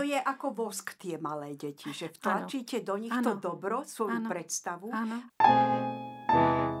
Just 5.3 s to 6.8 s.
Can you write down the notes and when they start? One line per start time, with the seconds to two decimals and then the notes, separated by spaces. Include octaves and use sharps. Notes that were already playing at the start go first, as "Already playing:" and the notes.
5.40 A5
5.44 B2 A3 C4 G#4 C5 G#5
6.29 E2 C3 E3 G#3 B3 A5